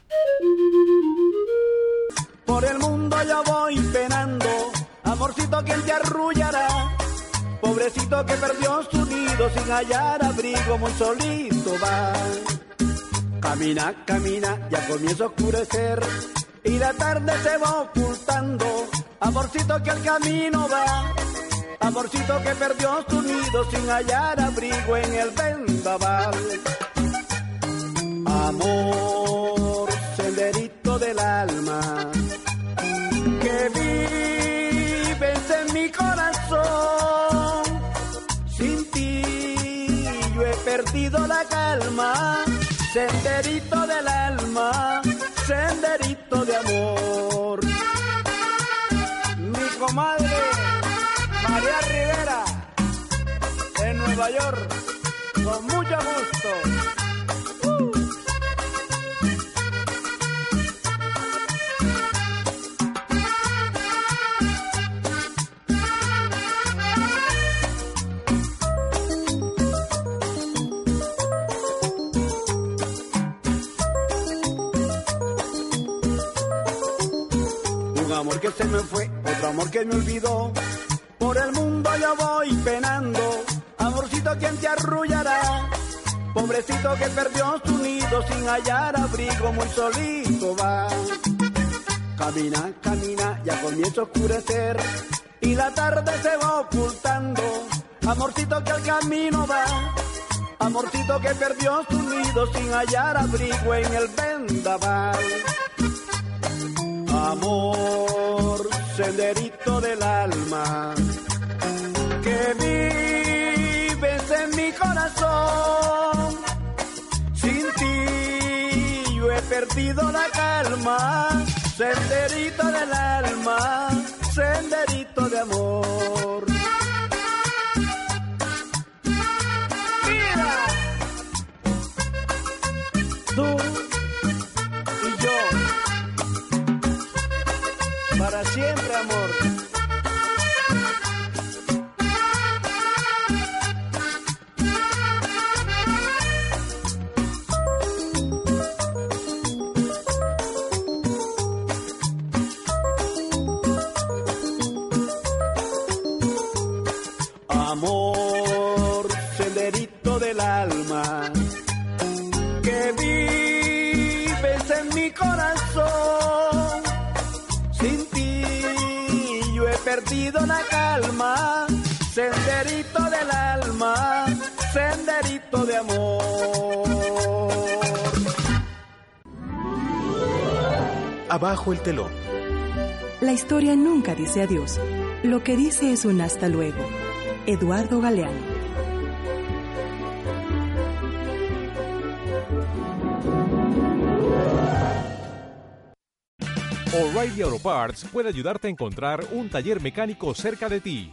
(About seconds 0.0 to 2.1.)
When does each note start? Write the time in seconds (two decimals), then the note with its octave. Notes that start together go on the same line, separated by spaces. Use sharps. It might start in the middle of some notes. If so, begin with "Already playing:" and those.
0.11 D#5
0.26 C#5
0.41 F4
0.57 F4
0.71 F4
0.86 F4
1.02 D#4
1.16 F4
1.32 G#4
1.46 A#4